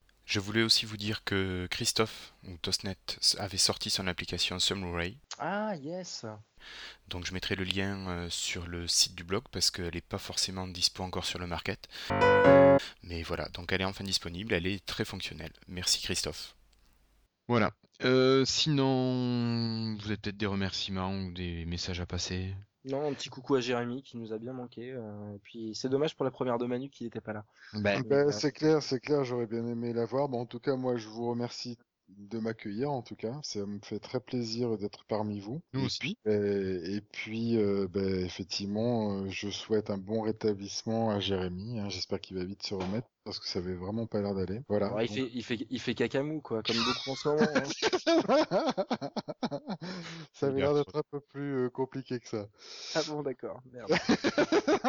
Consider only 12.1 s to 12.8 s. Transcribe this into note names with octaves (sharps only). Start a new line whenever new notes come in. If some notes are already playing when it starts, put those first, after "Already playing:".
Already playing: G1
B4
F#2 C#3 C#5